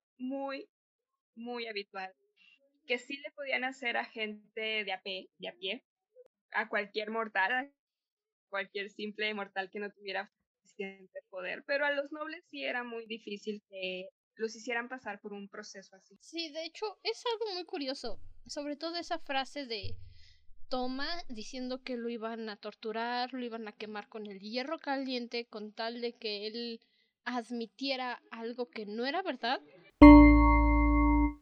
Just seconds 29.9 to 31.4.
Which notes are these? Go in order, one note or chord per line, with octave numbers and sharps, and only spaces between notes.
A1 D4 A#5 C#6 C7